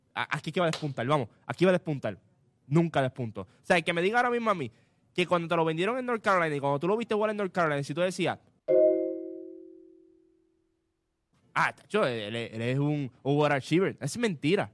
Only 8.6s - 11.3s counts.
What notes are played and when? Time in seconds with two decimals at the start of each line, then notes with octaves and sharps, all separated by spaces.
8.68 E4 F#4 C5 D#5